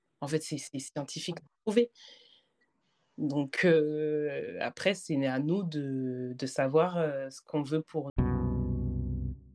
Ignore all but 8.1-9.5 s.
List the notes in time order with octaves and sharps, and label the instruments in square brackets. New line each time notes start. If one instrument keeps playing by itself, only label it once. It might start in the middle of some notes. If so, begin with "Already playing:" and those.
[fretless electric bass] C2 F#2 B2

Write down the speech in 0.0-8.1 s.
En fait, c'est scientifique prouvé. Donc euh, après, c'est à nous de, savoir euh, ce qu'on veut pour